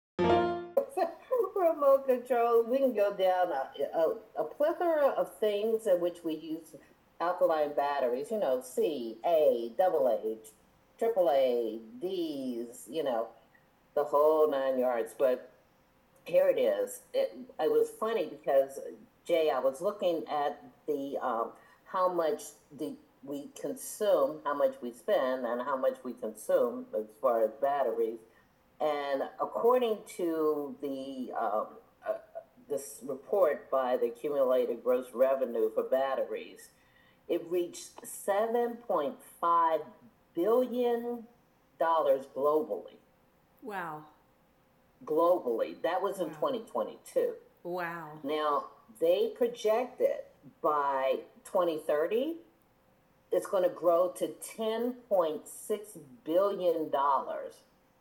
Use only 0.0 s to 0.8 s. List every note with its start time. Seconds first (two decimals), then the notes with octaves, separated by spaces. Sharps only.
0.19 F3
0.24 A#3
0.29 F4